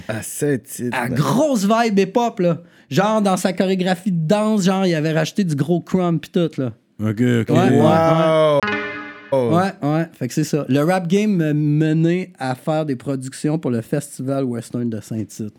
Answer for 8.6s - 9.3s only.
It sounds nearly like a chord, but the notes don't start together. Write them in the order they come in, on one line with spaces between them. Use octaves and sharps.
G#3 G#4 D4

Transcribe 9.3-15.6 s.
Fait que c'est ça. Le rap game m'a mené à faire des productions pour le festival western de Saint-Tite,